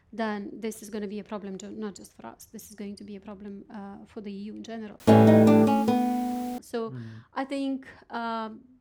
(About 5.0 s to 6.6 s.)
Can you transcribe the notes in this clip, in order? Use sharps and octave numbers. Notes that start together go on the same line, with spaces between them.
A2 E3 G3 C#4
D#4
D4
C#4
B3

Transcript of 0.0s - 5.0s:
then this is going to be a problem not just for us. This is going to be a problem uh, for the EU in general.